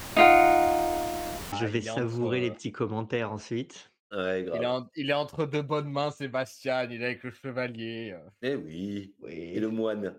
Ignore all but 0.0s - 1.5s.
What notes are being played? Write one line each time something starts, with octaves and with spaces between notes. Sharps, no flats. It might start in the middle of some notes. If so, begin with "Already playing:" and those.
D#4 F4 F#5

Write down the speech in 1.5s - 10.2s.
je vais savourer entre- les petits commentaires ensuite. Ouais, Il est, grave. en- il est entre de bonnes mains, Sébastien. Il est avec le chevalier. euh, Eh oui. Oui, Et le moine.